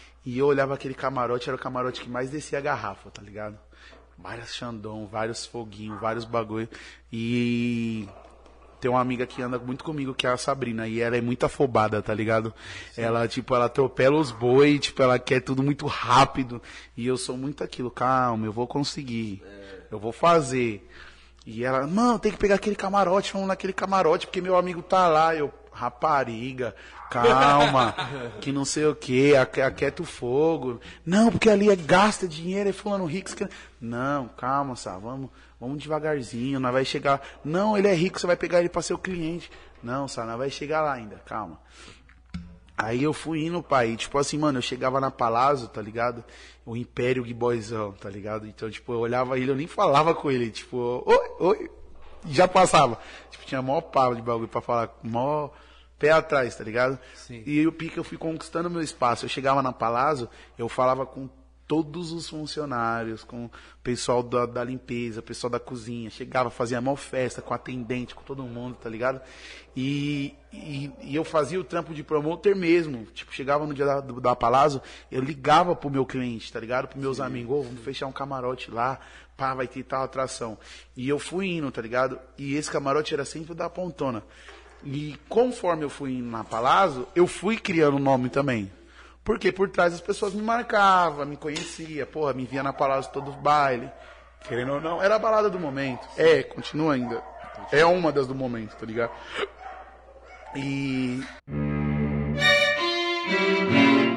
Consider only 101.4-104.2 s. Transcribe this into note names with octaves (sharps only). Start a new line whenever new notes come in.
D2
D5 F#5 A#6
F4
F#3 G3 E4
A#2 C#3 G3 E4 F4